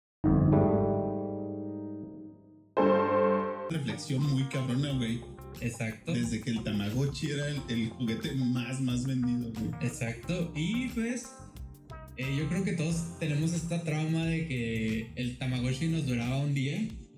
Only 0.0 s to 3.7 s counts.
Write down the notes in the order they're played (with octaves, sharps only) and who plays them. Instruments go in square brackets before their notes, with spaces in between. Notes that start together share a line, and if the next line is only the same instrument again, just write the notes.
[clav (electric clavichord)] G1 F2 [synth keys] D#4
[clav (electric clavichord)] G#2 G3 A3
[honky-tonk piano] G2 A4 C5